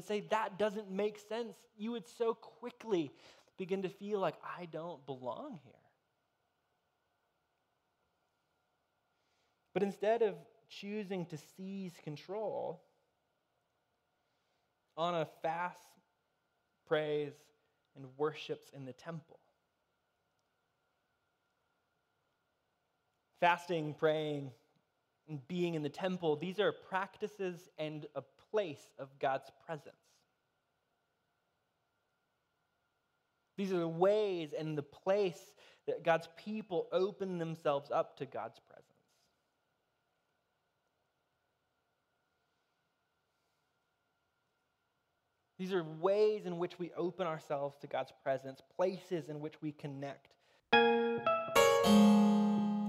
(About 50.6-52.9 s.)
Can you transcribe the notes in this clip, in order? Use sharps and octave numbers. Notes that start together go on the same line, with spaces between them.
A#3 G#5
E5
G#4 A#4 C#5 D5
F3 G#3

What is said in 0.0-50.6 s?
say, That doesn't make sense. You would so quickly begin to feel like, I don't belong here. But instead of choosing to seize control, Anna fasts, prays, and worships in the temple. Fasting, praying, and being in the temple, these are practices and a place of God's presence. These are the ways and the place that God's people open themselves up to God's presence. These are ways in which we open ourselves to God's presence, places in which we connect